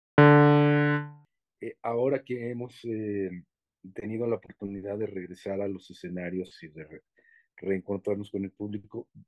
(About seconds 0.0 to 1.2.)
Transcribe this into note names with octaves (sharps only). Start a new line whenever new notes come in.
D3